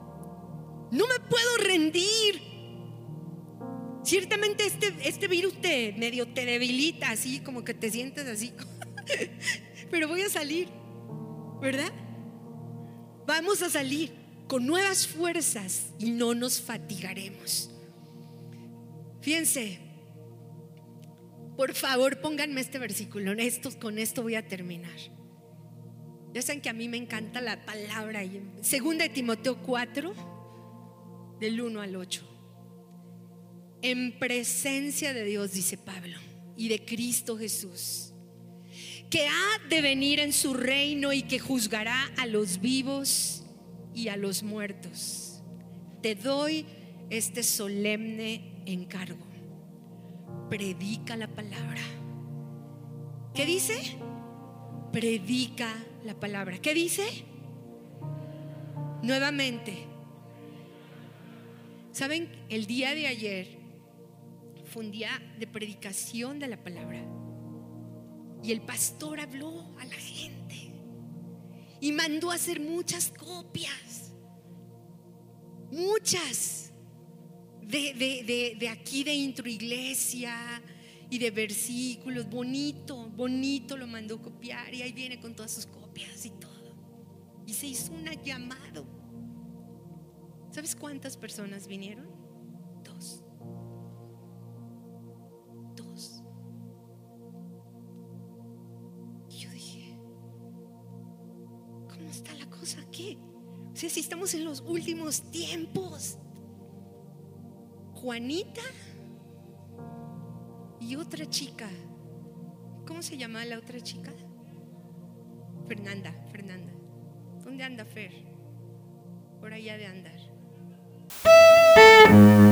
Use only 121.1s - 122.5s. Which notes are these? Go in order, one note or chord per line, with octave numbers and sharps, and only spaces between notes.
E5
A4
G#2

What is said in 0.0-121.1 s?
no me puedo rendir. Ciertamente este, este virus te medio te debilita, así como que te sientes así. Pero voy a salir, ¿verdad? Vamos a salir con nuevas fuerzas y no nos fatigaremos. Fíjense, por favor pónganme este versículo. con esto voy a terminar. Ya saben que a mí me encanta la palabra. Segunda de Timoteo 4 del 1 al 8. En presencia de Dios, dice Pablo, y de Cristo Jesús, que ha de venir en su reino y que juzgará a los vivos y a los muertos. Te doy este solemne encargo. Predica la palabra. ¿Qué dice? Predica la palabra. ¿Qué dice? Nuevamente, Saben, el día de ayer fue un día de predicación de la palabra. Y el pastor habló a la gente y mandó a hacer muchas copias. Muchas. De, de aquí de intro iglesia y de versículos. Bonito, bonito lo mandó copiar y ahí viene con todas sus copias y todo. Y se hizo un llamado ¿Sabes cuántas personas vinieron? O sea, si estamos en los últimos tiempos. Juanita y otra chica. ¿Cómo se llama la otra chica? Fernanda, Fernanda. ¿Dónde anda Fer? Por allá de andar